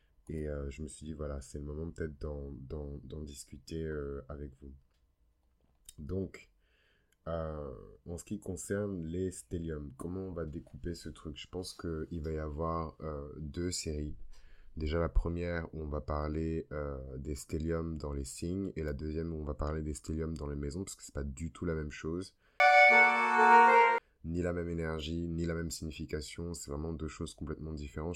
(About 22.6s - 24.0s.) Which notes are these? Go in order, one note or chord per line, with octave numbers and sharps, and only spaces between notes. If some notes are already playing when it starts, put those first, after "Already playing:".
Already playing: D5 F#5
A#3 F#4 A4
A4
A#4
C5
A#4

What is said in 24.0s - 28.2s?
ni la même énergie, ni la même signification, c'est vraiment deux choses complètement différentes.